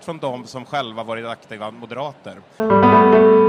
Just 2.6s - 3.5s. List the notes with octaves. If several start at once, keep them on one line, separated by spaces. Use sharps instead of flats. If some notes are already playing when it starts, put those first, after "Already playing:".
Already playing: A3
G3
B3
A3
A3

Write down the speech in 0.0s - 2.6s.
från de som själva varit aktiva moderater,